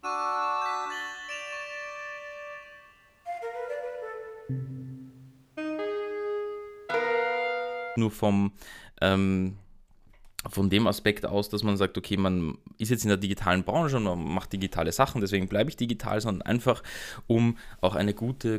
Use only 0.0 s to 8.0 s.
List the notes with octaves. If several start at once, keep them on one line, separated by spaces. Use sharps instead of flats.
D4 F#4 C#6 E6 D#7 E7
G6 B6
A6 F#7 G7
D5 D7 E7 F7
C#6
F5
A#4
B4
D5
B4
A4
C3
D#4
G#4
B3 A#4 F5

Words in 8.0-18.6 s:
nur vom ähm, von dem Aspekt aus, dass man sagt, okay, man ist jetzt in der digitalen Branche und man macht digitale Sachen, deswegen bleibe ich digital, sondern einfach, um auch eine gute